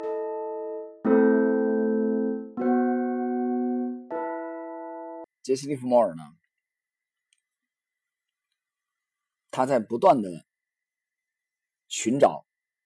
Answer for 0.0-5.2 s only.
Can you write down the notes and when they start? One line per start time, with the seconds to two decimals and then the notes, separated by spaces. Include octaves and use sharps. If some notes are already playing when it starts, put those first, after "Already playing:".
Already playing: E4 A4 D#5 A5
1.05 A3 C4 E4 A4 C5
2.57 B3 F#4 C5 F#5
4.11 E4 B4 E5 A5